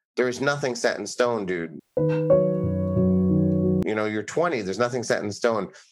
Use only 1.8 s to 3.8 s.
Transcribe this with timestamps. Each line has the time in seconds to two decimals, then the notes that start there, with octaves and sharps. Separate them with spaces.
1.97 D#3 B4
2.30 F#3 C#5
2.63 F#2
2.96 F#2
3.29 D#3
3.63 F#3